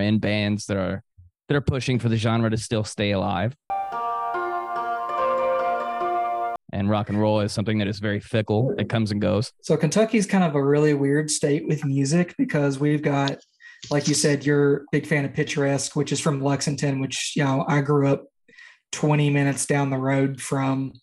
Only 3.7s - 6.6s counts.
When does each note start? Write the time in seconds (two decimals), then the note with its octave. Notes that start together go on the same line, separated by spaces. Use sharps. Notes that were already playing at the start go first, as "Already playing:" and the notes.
Already playing: D5 F5 G5
3.92 A#3
4.34 F4
4.76 A#3
5.09 D5
5.17 A#3 C5
5.38 D5
5.59 A#3 F5
5.80 D5
6.00 F4 F5